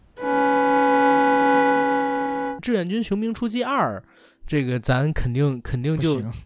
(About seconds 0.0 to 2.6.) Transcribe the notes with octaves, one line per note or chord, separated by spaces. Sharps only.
C#4 B4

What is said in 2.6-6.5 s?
《志愿军雄兵出击二》，这个咱肯定肯定就，